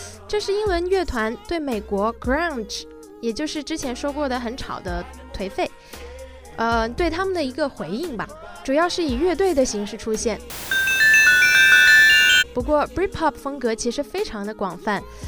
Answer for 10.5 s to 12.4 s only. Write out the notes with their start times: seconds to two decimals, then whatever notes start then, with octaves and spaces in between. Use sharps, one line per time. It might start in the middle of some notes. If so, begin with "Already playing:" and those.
10.71 G6
10.87 E7
11.00 A6
11.14 E7
11.27 F#6
11.42 D7
11.55 G6
11.72 F#6
11.87 A6
12.10 F7
12.29 G7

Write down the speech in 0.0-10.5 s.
这是英伦乐团对美国 grunge，也就是之前说过的很吵的颓废，呃，对他们的一个回应吧。主要是以乐队的形式出现。